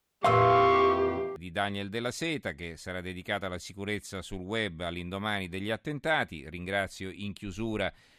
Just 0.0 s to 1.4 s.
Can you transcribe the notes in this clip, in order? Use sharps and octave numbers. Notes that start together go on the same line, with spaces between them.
F2 A#2 E3 G4 F5 C6 C#6 E6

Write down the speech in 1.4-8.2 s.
di Daniel Della Seta, che sarà dedicata alla sicurezza sul web all'indomani degli attentati. Ringrazio in chiusura